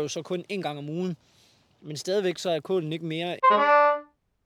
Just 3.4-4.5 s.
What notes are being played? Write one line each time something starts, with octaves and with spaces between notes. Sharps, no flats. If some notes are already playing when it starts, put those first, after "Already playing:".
C5
G#3
D4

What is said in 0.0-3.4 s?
jo så kun en gang om ugen. Men stadigvæk så er kålen ikke mere